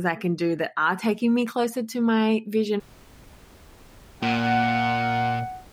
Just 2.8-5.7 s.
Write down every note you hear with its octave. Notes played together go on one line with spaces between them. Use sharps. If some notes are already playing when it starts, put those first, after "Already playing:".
A#2 F#5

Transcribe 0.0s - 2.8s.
I can do that are taking me closer to my vision